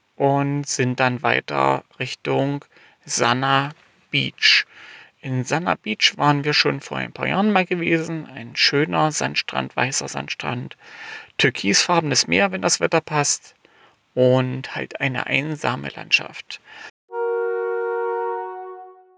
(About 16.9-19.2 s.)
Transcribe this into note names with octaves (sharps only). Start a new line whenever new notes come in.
F#4 A#4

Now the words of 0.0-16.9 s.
und sind dann weiter Richtung Sanna Beach. In Sanna Beach waren wir schon vor ein paar Jahren mal gewesen. Ein schöner Sandstrand, weißer Sandstrand, türkisfarbenes Meer, wenn das Wetter passt und halt eine einsame Landschaft.